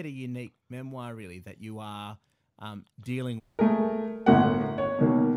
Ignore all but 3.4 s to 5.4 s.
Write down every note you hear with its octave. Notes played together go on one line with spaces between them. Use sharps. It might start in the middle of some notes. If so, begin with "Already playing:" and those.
A3 G#4 A#4
G1 A2 A#4 F#5
C#5
B2 D#3 A#3